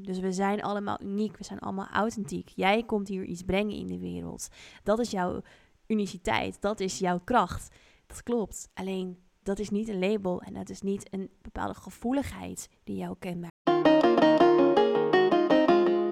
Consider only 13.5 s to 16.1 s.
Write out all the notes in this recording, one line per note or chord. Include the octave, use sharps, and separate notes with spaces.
D#3 F4
C#4 D#4
A#3 F4
F4
D#3 D#4
D#3 F4
C#4
A#3 G#4
D#3
G#3 F#4
D#4 F4
C4 D#4
G#3 F4
G#3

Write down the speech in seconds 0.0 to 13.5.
Dus we zijn allemaal uniek, we zijn allemaal authentiek. Jij komt hier iets brengen in de wereld. Dat is jouw uniciteit, dat is jouw kracht. Dat klopt. Alleen dat is niet een label en dat is niet een bepaalde gevoeligheid die jou